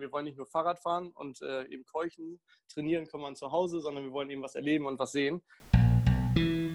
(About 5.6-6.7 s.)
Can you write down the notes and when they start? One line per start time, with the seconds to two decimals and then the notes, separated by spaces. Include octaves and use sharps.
5.73 A#1
6.06 B1
6.36 E3